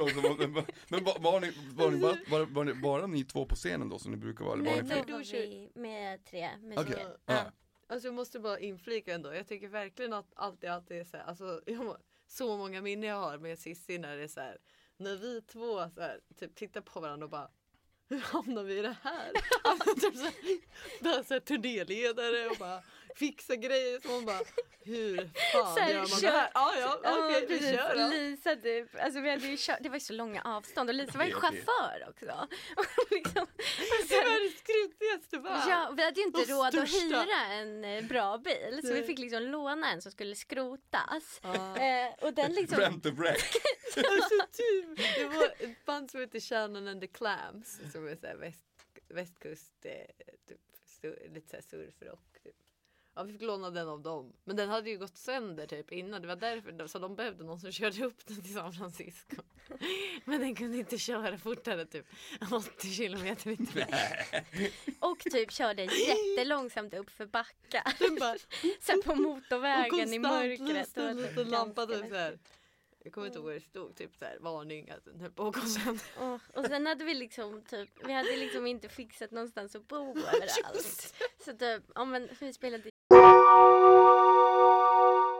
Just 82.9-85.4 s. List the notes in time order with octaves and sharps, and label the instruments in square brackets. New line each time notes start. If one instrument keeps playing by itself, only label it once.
[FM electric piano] F#4 B4 F#5 A#5 D6